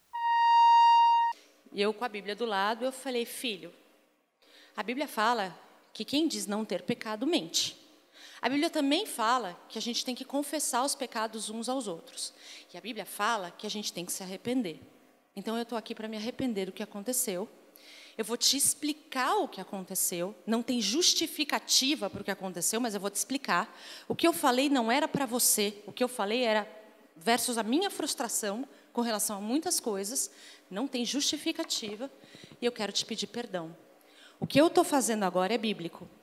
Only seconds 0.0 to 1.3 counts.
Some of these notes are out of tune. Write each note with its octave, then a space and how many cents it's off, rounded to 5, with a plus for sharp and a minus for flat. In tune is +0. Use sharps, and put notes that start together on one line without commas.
A#5 +0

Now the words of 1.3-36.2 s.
e eu com a Bíblia do lado, eu falei, filho, a Bíblia fala que quem diz não ter pecado mente. A Bíblia também fala que a gente tem que confessar os pecados uns aos outros. E a Bíblia fala que a gente tem que se arrepender. Então eu estou aqui para me arrepender do que aconteceu eu vou te explicar o que aconteceu. Não tem justificativa para o que aconteceu, mas eu vou te explicar. O que eu falei não era para você. O que eu falei era versus a minha frustração com relação a muitas coisas. Não tem justificativa. E eu quero te pedir perdão. O que eu estou fazendo agora é bíblico.